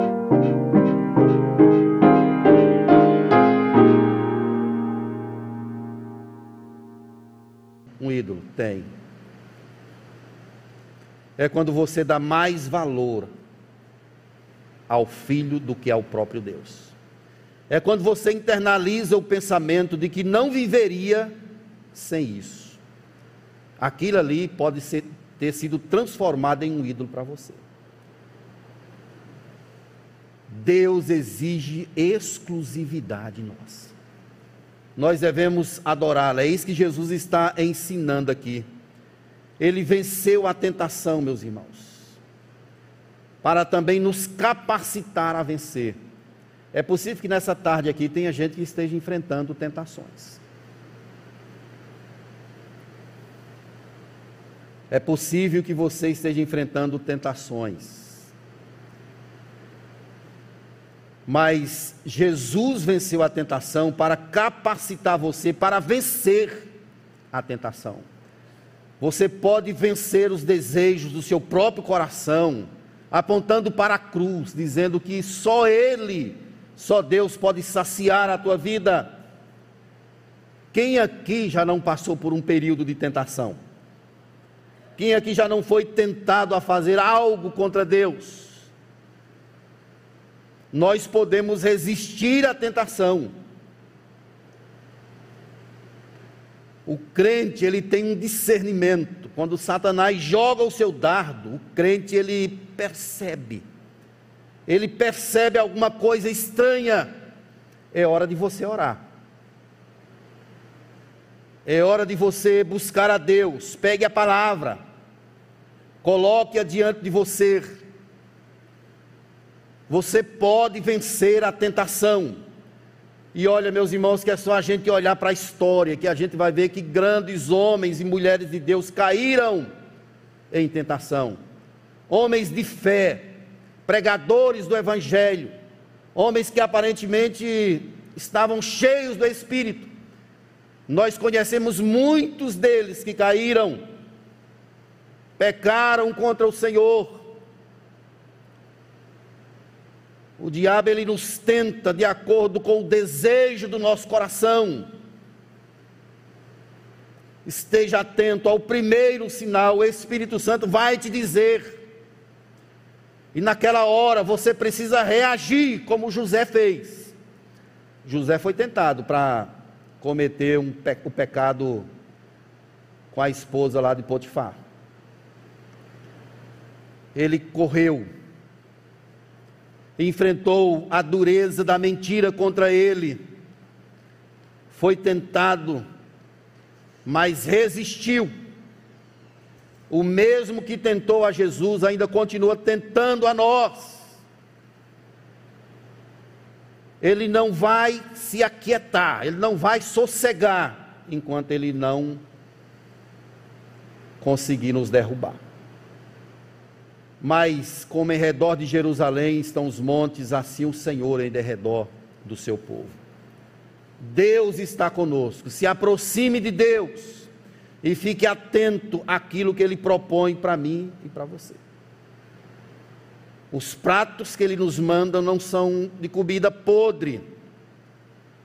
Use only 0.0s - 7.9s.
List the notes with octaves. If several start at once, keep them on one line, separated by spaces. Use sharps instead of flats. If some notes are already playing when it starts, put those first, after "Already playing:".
Already playing: G3 A#3 F4
C3 D#3 A#3 D4 G4
D#3 G3 C4
C3 D#3 G#3 D#4 G4
D#3 G#3 D#4 G#4
D#3 G3 C4 F4 G#4
D#3 G#3 D4 G4
D#3 G#3 D4 F4
G#3 C4 F4 G#4
A#2 G#3 D#4 G4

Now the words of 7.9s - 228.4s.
um ídolo. Tem. É quando você dá mais valor ao filho do que ao próprio Deus. É quando você internaliza o pensamento de que não viveria sem isso. Aquilo ali pode ser, ter sido transformado em um ídolo para você. Deus exige exclusividade nossa. Nós devemos adorá-lo. É isso que Jesus está ensinando aqui. Ele venceu a tentação, meus irmãos, para também nos capacitar a vencer. É possível que nessa tarde aqui tenha gente que esteja enfrentando tentações. É possível que você esteja enfrentando tentações. Mas Jesus venceu a tentação para capacitar você para vencer a tentação. Você pode vencer os desejos do seu próprio coração, apontando para a cruz, dizendo que só Ele só Deus pode saciar a tua vida. Quem aqui já não passou por um período de tentação? Quem aqui já não foi tentado a fazer algo contra Deus? Nós podemos resistir à tentação. O crente, ele tem um discernimento. Quando Satanás joga o seu dardo, o crente ele percebe ele percebe alguma coisa estranha, é hora de você orar. É hora de você buscar a Deus. Pegue a palavra, coloque-a diante de você. Você pode vencer a tentação. E olha, meus irmãos, que é só a gente olhar para a história, que a gente vai ver que grandes homens e mulheres de Deus caíram em tentação. Homens de fé, pregadores do Evangelho, homens que aparentemente estavam cheios do Espírito. Nós conhecemos muitos deles que caíram, pecaram contra o Senhor. O diabo ele nos tenta de acordo com o desejo do nosso coração. Esteja atento ao primeiro sinal, o Espírito Santo vai te dizer e naquela hora você precisa reagir como José fez. José foi tentado para cometer um pe o pecado com a esposa lá de Potifar. Ele correu, enfrentou a dureza da mentira contra ele, foi tentado, mas resistiu o mesmo que tentou a Jesus ainda continua tentando a nós. Ele não vai se aquietar, ele não vai sossegar enquanto ele não conseguir nos derrubar. Mas como em redor de Jerusalém estão os montes, assim o Senhor em derredor do seu povo. Deus está conosco. Se aproxime de Deus e fique atento àquilo que Ele propõe para mim e para você. Os pratos que Ele nos manda não são de comida podre,